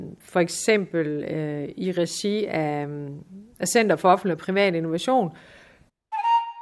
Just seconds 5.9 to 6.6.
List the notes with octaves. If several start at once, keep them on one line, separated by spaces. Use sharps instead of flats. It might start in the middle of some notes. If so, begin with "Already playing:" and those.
A5
G#5
A#5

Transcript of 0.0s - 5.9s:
for eksempel øh, i regi af, af Center for Offentlig og Privat Innovation